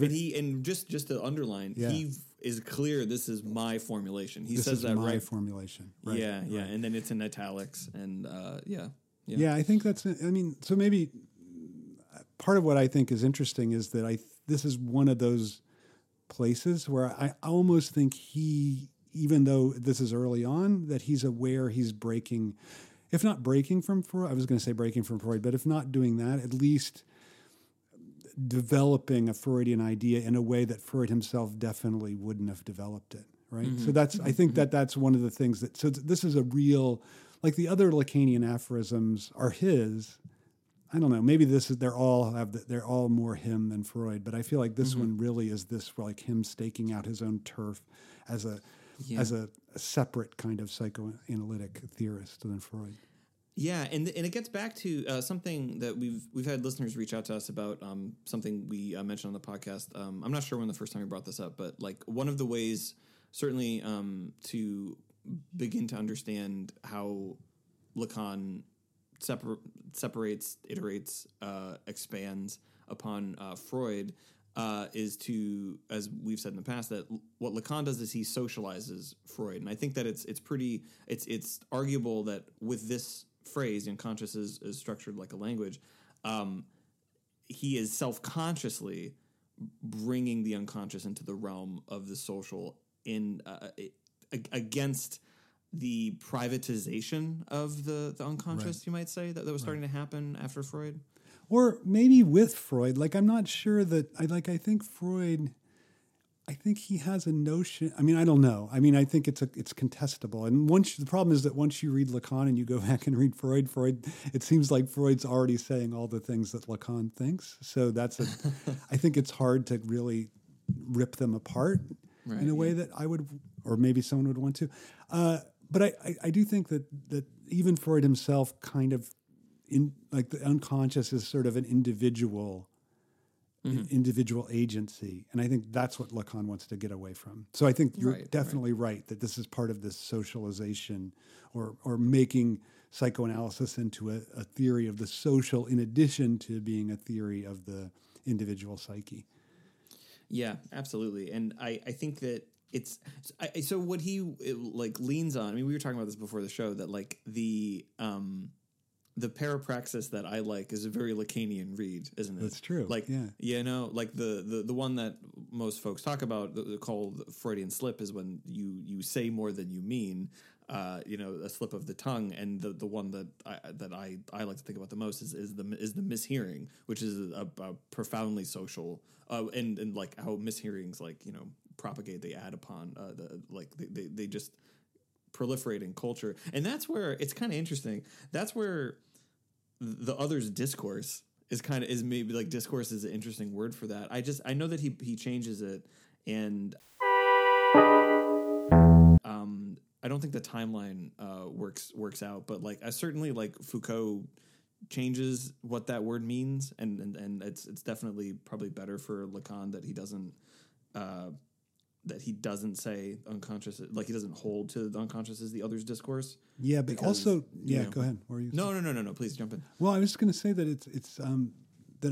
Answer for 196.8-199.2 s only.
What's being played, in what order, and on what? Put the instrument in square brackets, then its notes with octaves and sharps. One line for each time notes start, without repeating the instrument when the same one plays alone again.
[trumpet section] G4 B4 B5
[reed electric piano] D4 G#4 D#5
[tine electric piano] E2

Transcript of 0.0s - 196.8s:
he, and he and just just to underline, Yeah. he is clear. This is my formulation. He this says is that my right. formulation right yeah, yeah, and then it's in italics, and uh, yeah, Yeah. I think that's. I mean, so maybe part of what I think is interesting is that I this is one of those places where I almost think he, even though this is early on, that he's aware he's breaking, if not breaking from Freud. I was going to say breaking from Freud, but if not doing that, at least developing a Freudian idea in a way that Freud himself definitely wouldn't have developed it. Right. Mm-hmm. So that's I think that that's one of the things that so this is a real like the other Lacanian aphorisms are his. I don't know. Maybe this is they're all have the, they're all more him than Freud, but I feel like this mm-hmm. one really is this like him staking out his own turf as a yeah. as a, a, separate kind of psychoanalytic theorist than Freud. Yeah, and and it gets back to uh, something that we've we've had listeners reach out to us about um, something we uh, mentioned on the podcast. Um, I'm not sure when the first time we brought this up, but like one of the ways, certainly, um, to begin to understand how Lacan separ- separates, iterates, uh, expands upon uh, Freud uh, is to, as we've said in the past, that what Lacan does is he socializes Freud, and I think that it's it's pretty it's it's arguable that with this phrase, unconscious is, is structured like a language. Um, he is self consciously bringing the unconscious into the realm of the social in uh, against the privatization of the, the unconscious, right. you might say, that, that was starting right. to happen after Freud? Or maybe with Freud. Like, I'm not sure that, I like, I think Freud, I think he has a notion. I mean, I don't know. I mean, I think it's a, it's contestable. And once, the problem is that once you read Lacan and you go back and read Freud, Freud, it seems like Freud's already saying all the things that Lacan thinks. So that's a, I think it's hard to really rip them apart. Right, in a way yeah. that I would, or maybe someone would want to. Uh, but I, I, I, do think that that even Freud himself kind of in like the unconscious is sort of an individual mm-hmm. individual agency. And I think that's what Lacan wants to get away from. So I think you're right, definitely right. right. that this is part of this socialization or or making psychoanalysis into a, a theory of the social in addition to being a theory of the individual psyche. Yeah, absolutely. And I, I think that it's I, so what he like leans on. I mean, we were talking about this before the show that like the um the parapraxis that I like is a very Lacanian read, isn't it? That's true. Like, yeah, you know, like the the, the one that most folks talk about, the, the called Freudian slip, is when you you say more than you mean. Uh, you know, a slip of the tongue, and the, the one that I that I, I like to think about the most is, is the is the mishearing, which is a, a profoundly social, uh, and and like how mishearings like you know propagate, they add upon uh, the like they, they, they just proliferate in culture, and that's where it's kind of interesting. That's where the others discourse is kind of is maybe like discourse is an interesting word for that. I just I know that he he changes it, and